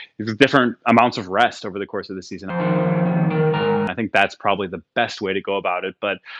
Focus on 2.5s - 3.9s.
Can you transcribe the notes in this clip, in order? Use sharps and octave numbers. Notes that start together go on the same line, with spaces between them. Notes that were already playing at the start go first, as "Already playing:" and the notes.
Already playing: F2 C5
D#3
F2
D#3
D#3 A#4
G#2 A#4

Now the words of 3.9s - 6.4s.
I think that's probably the best way to go about it. But